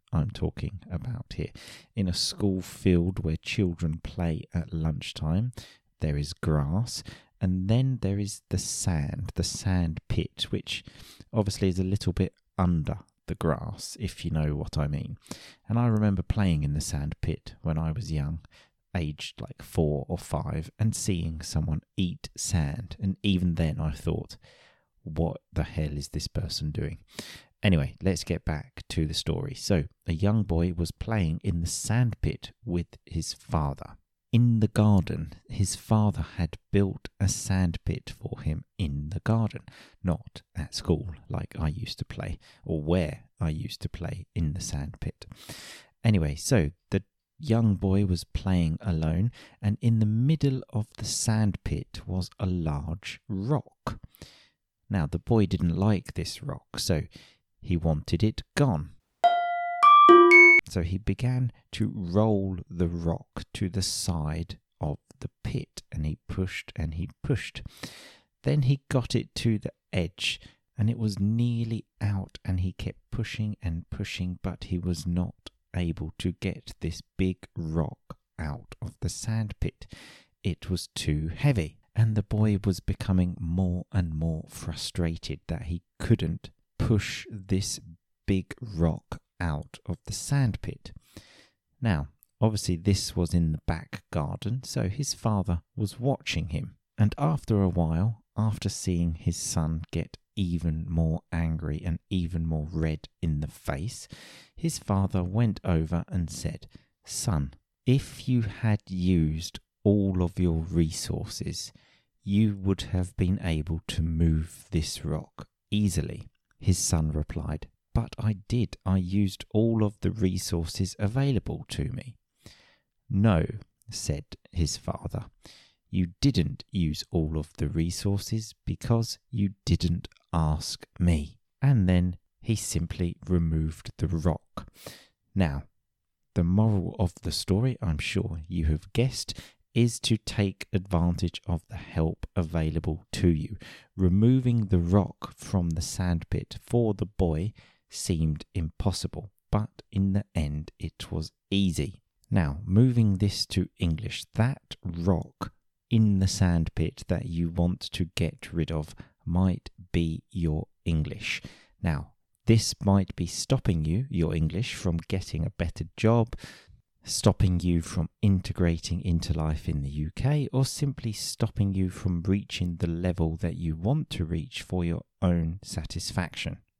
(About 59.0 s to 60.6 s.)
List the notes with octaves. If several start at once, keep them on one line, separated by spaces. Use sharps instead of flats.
F5
D6
F4
C#7